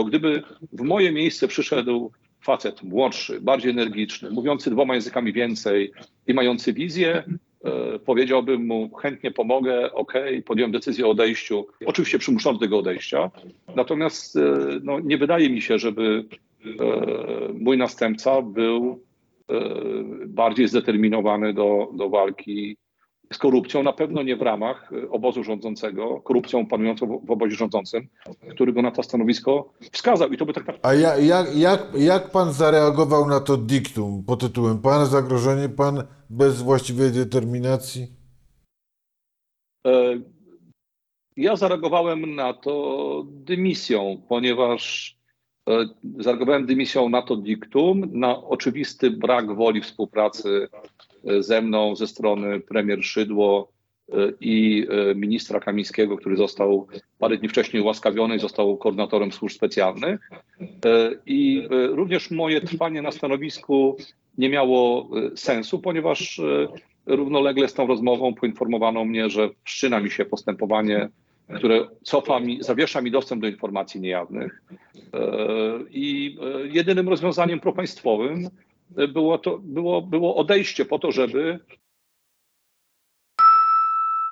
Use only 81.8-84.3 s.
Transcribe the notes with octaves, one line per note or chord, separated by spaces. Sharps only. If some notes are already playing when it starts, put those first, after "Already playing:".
E6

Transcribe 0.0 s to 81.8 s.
Gdyby w moje miejsce przyszedł facet młodszy, bardziej energiczny, mówiący dwoma językami więcej i mający wizję, e, powiedziałbym mu chętnie pomogę, ok, podjąłem decyzję o odejściu, oczywiście przymuszony do tego odejścia, natomiast e, no, nie wydaje mi się, żeby e, mój następca był e, bardziej zdeterminowany do, do walki z korupcją, na pewno nie w ramach y, obozu rządzącego, korupcją panującą w, obozie rządzącym, który go na to stanowisko wskazał. I to by tak naprawdę A ja, jak, jak, jak pan zareagował na to diktum pod tytułem Pan zagrożenie, pan bez właściwej determinacji? E, Ja zareagowałem na to dymisją, ponieważ e, zareagowałem dymisją na to diktum, na oczywisty brak woli współpracy ze mną ze strony premier Szydło e, i e, ministra Kamińskiego, który został parę dni wcześniej ułaskawiony i został koordynatorem służb specjalnych. E, I e, również moje trwanie na stanowisku nie miało e, sensu, ponieważ e, równolegle z tą rozmową poinformowano mnie, że wszczyna mi się postępowanie, które cofa mi, zawiesza mi dostęp do informacji niejawnych. E, I e, jedynym rozwiązaniem propaństwowym e, było, to, było, było odejście po to, żeby,